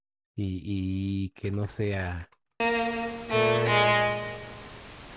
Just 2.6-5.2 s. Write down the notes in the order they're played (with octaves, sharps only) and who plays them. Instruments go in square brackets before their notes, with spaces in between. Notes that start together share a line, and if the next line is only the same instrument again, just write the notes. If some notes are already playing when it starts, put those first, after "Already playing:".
Already playing: [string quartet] A#3
A#2 A3
G#3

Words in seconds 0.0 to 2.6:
y, y que no sea